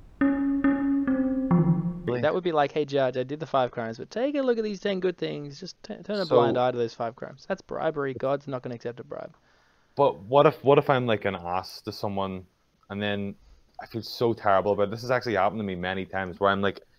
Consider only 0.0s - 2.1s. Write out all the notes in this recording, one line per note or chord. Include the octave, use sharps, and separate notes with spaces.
C#4
C#4
C4
F3
D#3
F3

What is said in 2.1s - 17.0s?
really. That would be like, hey, judge, I did the five crimes, but take a look at these ten good things. Just t- turn a So- blind eye to those five crimes. That's bribery. God's not going to accept a bribe. But what if what if I'm like an ass to someone, and then I feel so terrible about it. this. Has actually happened to me many times where I'm like